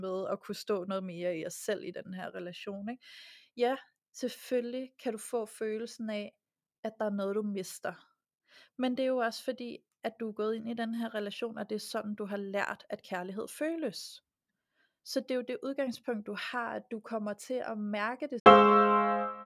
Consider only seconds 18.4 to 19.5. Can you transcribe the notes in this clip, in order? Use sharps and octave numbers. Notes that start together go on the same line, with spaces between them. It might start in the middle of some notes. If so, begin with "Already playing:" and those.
G#3 C5 F5 C#6 E6 G7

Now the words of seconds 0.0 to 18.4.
med at kunne stå noget mere i os selv i den her relation, ikke? ja, selvfølgelig kan du få følelsen af, at der er noget, du mister. Men det er jo også fordi, at du er gået ind i den her relation, og det er sådan, du har lært, at kærlighed føles. Så det er jo det udgangspunkt, du har, at du kommer til at mærke det